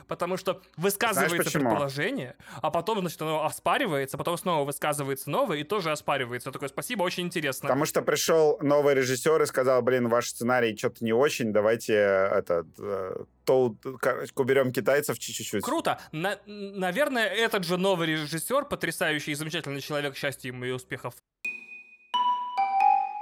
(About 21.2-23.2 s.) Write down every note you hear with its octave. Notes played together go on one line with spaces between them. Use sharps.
D#7
B5
G5
G#5